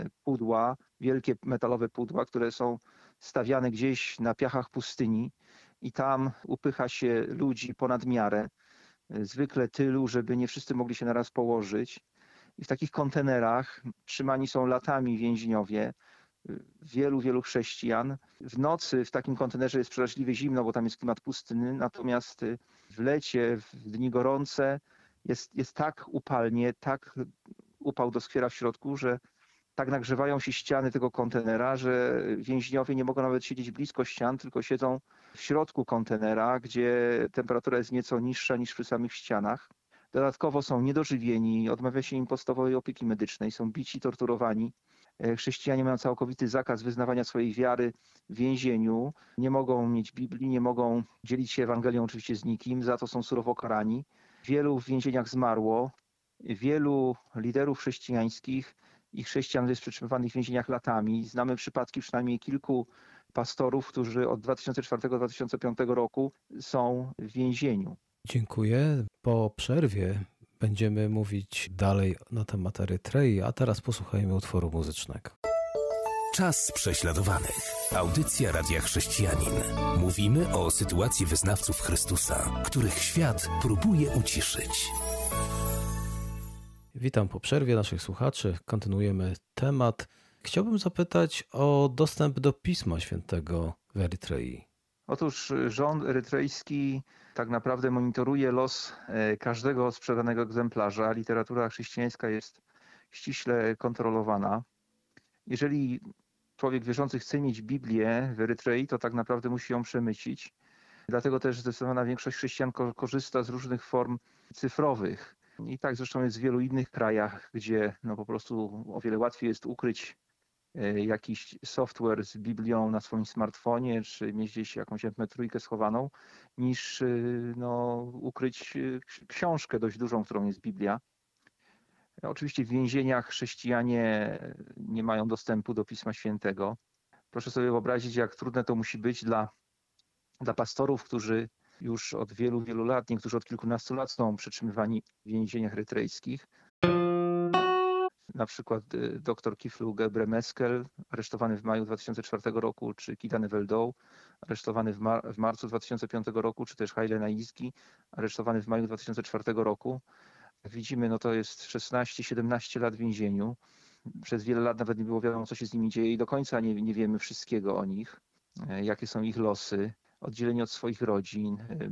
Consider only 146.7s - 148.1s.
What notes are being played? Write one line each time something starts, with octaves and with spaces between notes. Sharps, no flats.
F3
F#4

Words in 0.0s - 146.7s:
pudła, wielkie metalowe pudła, które są stawiane gdzieś na piachach pustyni i tam upycha się ludzi ponad miarę, zwykle tylu, żeby nie wszyscy mogli się naraz położyć. I w takich kontenerach trzymani są latami więźniowie, wielu, wielu chrześcijan. W nocy w takim kontenerze jest przeraźliwie zimno, bo tam jest klimat pustyny, natomiast w lecie, w dni gorące jest, jest tak upalnie, tak upał doskwiera w środku, że tak nagrzewają się ściany tego kontenera, że więźniowie nie mogą nawet siedzieć blisko ścian, tylko siedzą w środku kontenera, gdzie temperatura jest nieco niższa niż przy samych ścianach. Dodatkowo są niedożywieni, odmawia się im podstawowej opieki medycznej, są bici, torturowani. E, chrześcijanie mają całkowity zakaz wyznawania swojej wiary w więzieniu, nie mogą mieć Biblii, nie mogą dzielić się Ewangelią oczywiście z nikim, za to są surowo karani. Wielu w więzieniach zmarło, wielu liderów chrześcijańskich i chrześcijan jest przetrzymywanych w więzieniach latami. Znamy przypadki przynajmniej kilku pastorów, którzy od 2004-2005 roku są w więzieniu. Dziękuję. Po przerwie będziemy mówić dalej na temat Erytrei, a teraz posłuchajmy utworu muzycznego. Czas prześladowanych. Audycja Radia Chrześcijanin. Mówimy o sytuacji wyznawców Chrystusa, których świat próbuje uciszyć. Witam po przerwie naszych słuchaczy. Kontynuujemy temat. Chciałbym zapytać o dostęp do Pisma Świętego w Erytrei. Otóż rząd erytrejski tak naprawdę monitoruje los e, każdego sprzedanego egzemplarza. Literatura chrześcijańska jest ściśle kontrolowana. Jeżeli człowiek wierzący chce mieć Biblię w Erytrei, to tak naprawdę musi ją przemycić. Dlatego też zdecydowana większość chrześcijan korzysta z różnych form cyfrowych. I tak zresztą jest w wielu innych krajach, gdzie no po prostu o wiele łatwiej jest ukryć e, jakiś software z Biblią na swoim smartfonie, czy mieć gdzieś jakąś mp schowaną, niż e, no, ukryć e, książkę dość dużą, którą jest Biblia. Oczywiście w więzieniach chrześcijanie nie mają dostępu do Pisma Świętego. Proszę sobie wyobrazić, jak trudne to musi być dla, dla pastorów, którzy już od wielu, wielu lat, niektórzy od kilkunastu lat są przetrzymywani w więzieniach erytrejskich.